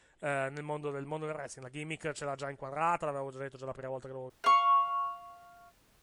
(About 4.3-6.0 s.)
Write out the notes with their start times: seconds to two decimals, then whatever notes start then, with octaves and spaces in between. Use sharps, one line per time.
4.44 F5 C#6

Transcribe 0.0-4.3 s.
eh, nel mondo del mondo del wrestling. La gimmick ce l'ha già inquadrata, l'avevo già detto già la prima volta che l'avevo